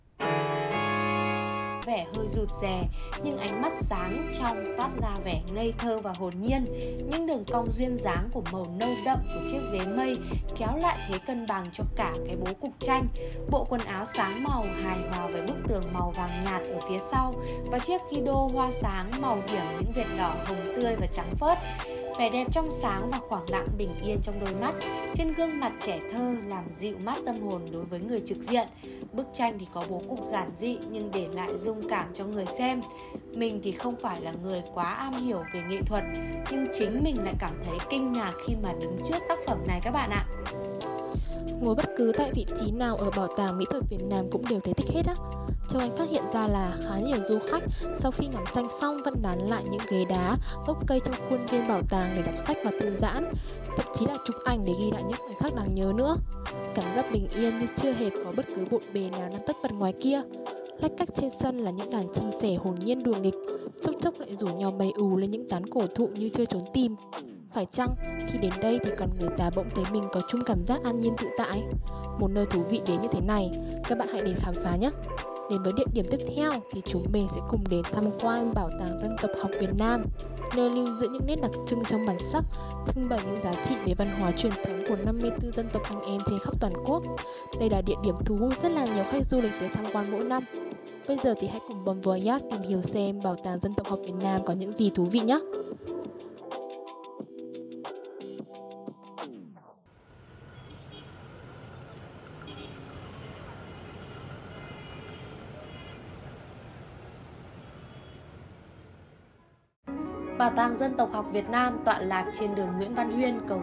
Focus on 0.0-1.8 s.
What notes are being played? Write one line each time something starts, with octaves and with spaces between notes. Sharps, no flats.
D3 E3 F#4 G#4
G#2 F4 G#4 C#5 C#6 A6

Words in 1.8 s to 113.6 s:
vẻ hơi rụt rè, nhưng ánh mắt sáng trong toát ra vẻ ngây thơ và hồn nhiên. Những đường cong duyên dáng của màu nâu đậm của chiếc ghế mây kéo lại thế cân bằng cho cả cái bố cục tranh. Bộ quần áo sáng màu hài hòa với bức tường màu vàng nhạt ở phía sau và chiếc khi đô hoa sáng màu điểm những vệt đỏ, hồng tươi và trắng phớt. Vẻ đẹp trong sáng và khoảng lặng bình yên trong đôi mắt. Trên gương mặt trẻ thơ làm dịu mát tâm hồn đối với người trực diện. Bức tranh thì có bố cục giản dị nhưng để lại dung cảm cho người xem. Mình thì không phải là người quá am hiểu về nghệ thuật, nhưng chính mình lại cảm thấy kinh ngạc khi mà đứng trước tác phẩm này các bạn ạ. Ngồi bất cứ tại vị trí nào ở bảo tàng mỹ thuật Việt Nam cũng đều thấy thích hết á. Châu Anh phát hiện ra là khá nhiều du khách sau khi ngắm tranh xong vẫn nán lại những ghế đá, gốc cây trong khuôn viên bảo tàng để đọc sách và thư giãn, thậm chí là chụp ảnh để ghi lại những khoảnh khắc đáng nhớ nữa. Cảm giác bình yên như chưa hề có bất cứ bộn bề nào đang tất bật ngoài kia. Lách cách trên sân là những đàn chim sẻ hồn nhiên đùa nghịch, chốc chốc lại rủ nhau bay ù lên những tán cổ thụ như chưa trốn tìm. Phải chăng khi đến đây thì con người ta bỗng thấy mình có chung cảm giác an nhiên tự tại? Một nơi thú vị đến như thế này, các bạn hãy đến khám phá nhé! Đến với địa điểm tiếp theo thì chúng mình sẽ cùng đến tham quan Bảo tàng Dân tộc học Việt Nam, nơi lưu giữ những nét đặc trưng trong bản sắc, trưng bày những giá trị về văn hóa truyền thống của 54 dân tộc anh em trên khắp toàn quốc. Đây là địa điểm thu hút rất là nhiều khách du lịch tới tham quan mỗi năm. Bây giờ thì hãy cùng Bon Voyage tìm hiểu xem Bảo tàng Dân tộc học Việt Nam có những gì thú vị nhé! Bảo tàng Dân tộc học Việt Nam tọa lạc trên đường Nguyễn Văn Huyên, Cầu